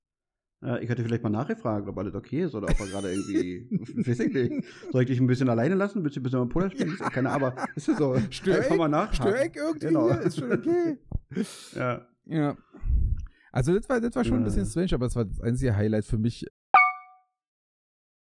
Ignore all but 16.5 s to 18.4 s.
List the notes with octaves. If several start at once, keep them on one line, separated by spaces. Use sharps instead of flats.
F#5 D6 C#7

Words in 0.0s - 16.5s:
Äh, ich hätte vielleicht mal nachgefragt, ob alles okay ist oder ob er gerade irgendwie, weiß ich nicht. Soll ich dich ein bisschen alleine lassen? Willst du ein bisschen mal Puller spielen? Ja. Keine Ahnung, aber ist ja so. Stör Einfach mal nachfragen. Stör ich irgendwie? Genau. Ist schon okay. Ja. Ja. Also das war, das war schon ein Ja. bisschen strange, aber es war das einzige Highlight für mich.